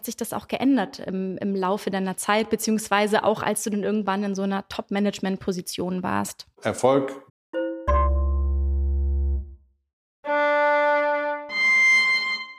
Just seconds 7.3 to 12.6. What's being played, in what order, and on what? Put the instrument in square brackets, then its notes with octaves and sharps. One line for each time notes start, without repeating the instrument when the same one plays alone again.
[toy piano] E4 C5
[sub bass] C#2 [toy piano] D5 C6
[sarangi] D4
C6